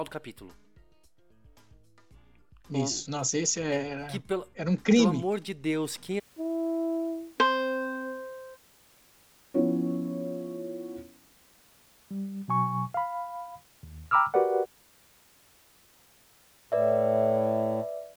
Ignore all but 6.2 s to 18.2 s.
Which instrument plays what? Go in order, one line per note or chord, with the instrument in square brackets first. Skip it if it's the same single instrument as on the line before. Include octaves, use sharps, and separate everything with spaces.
[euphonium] E4
[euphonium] C4 [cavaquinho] C5
[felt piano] F3 B3 C#4 E4 F4 C#5
[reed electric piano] G3
B2 F#3 G#5 C#6
F5 B5
D#2
G5 A#5 B5 D6 E6 F6
F#4 G4 A#4 B4 D5 F#5
[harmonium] A2 [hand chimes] B4 D5 E5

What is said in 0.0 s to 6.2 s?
do capítulo. Isso. Nossa, esse era, Que pelo, era um pelo crime. amor de Deus, quem